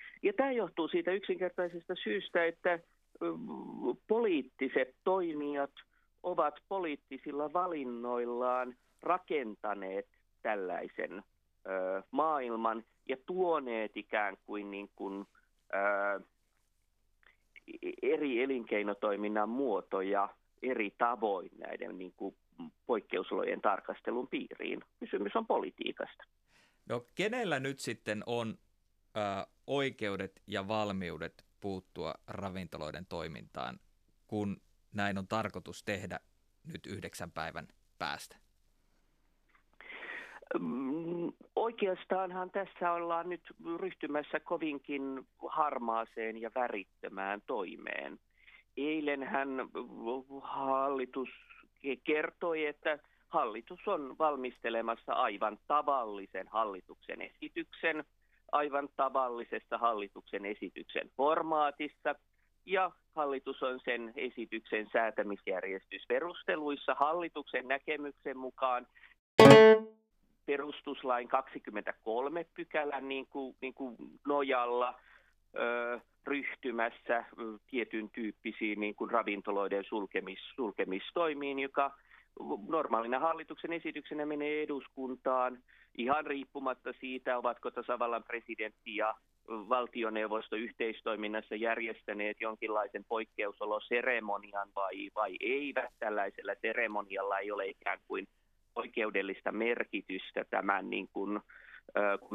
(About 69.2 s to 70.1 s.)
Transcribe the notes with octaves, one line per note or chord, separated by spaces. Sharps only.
A3
C#3
A3